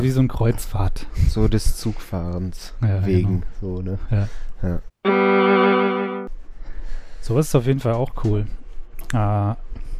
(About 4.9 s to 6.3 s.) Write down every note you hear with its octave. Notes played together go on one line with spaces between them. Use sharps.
G3 B3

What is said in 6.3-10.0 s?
Sowas ist auf jeden Fall auch cool. Äh,